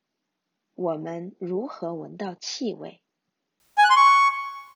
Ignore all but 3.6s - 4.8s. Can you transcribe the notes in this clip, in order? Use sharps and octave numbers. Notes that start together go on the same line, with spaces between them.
G#5
F#6
C6
C#6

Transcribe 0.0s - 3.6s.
我们如何闻到气味？